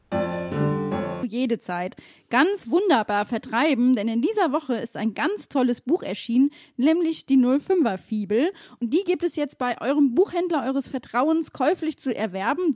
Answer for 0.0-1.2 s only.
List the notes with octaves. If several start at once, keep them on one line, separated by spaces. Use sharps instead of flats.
F2 D5
D3
G3
F2 C#5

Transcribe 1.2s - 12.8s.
jede Zeit ganz wunderbar vertreiben, denn in dieser Woche ist ein ganz tolles Buch erschienen, nämlich die 05er Fibel. Und die gibt es jetzt bei eurem Buchhändler eures Vertrauens käuflich zu erwerben.